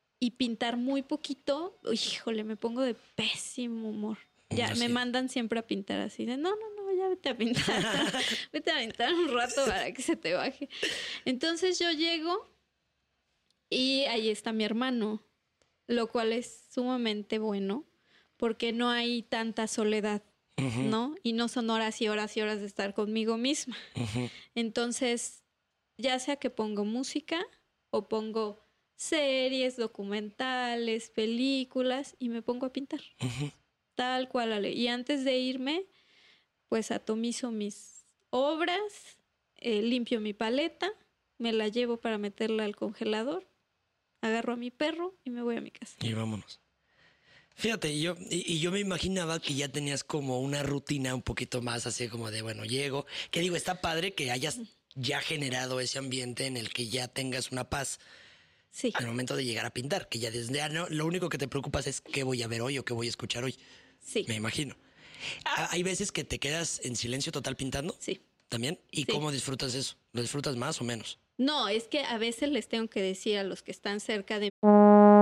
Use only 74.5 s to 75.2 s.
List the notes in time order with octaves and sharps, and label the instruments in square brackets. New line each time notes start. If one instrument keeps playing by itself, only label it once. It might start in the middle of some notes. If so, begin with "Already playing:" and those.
[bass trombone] G#3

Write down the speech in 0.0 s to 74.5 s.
y pintar muy poquito, híjole, me pongo de pésimo humor. Ya me mandan siempre a pintar así de no, no, no, ya vete a pintar. vete a pintar un rato para que se te baje. Entonces yo llego y ahí está mi hermano, lo cual es sumamente bueno porque no hay tanta soledad, ¿no? Y no son horas y horas y horas de estar conmigo misma. Entonces, ya sea que pongo música o pongo series, documentales, películas y me pongo a pintar. Tal cual, Ale. Y antes de irme, pues atomizo mis obras, eh, limpio mi paleta, me la llevo para meterla al congelador, agarro a mi perro y me voy a mi casa. Y vámonos. Fíjate, yo, y, y yo me imaginaba que ya tenías como una rutina un poquito más así como de, bueno, llego. Que digo, está padre que hayas ya generado ese ambiente en el que ya tengas una paz Sí, al momento de llegar a pintar, que ya desde ya no, lo único que te preocupas es qué voy a ver hoy o qué voy a escuchar hoy. sí, Me imagino. Ah, Hay veces que te quedas en silencio total pintando. sí. ¿También? ¿Y Sí. cómo disfrutas eso? ¿Lo disfrutas más o menos? No, es que a veces les tengo que decir a los que están cerca de